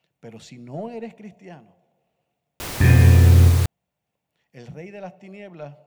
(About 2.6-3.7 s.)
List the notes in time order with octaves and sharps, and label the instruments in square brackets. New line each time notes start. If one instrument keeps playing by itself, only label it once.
[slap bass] F2 B2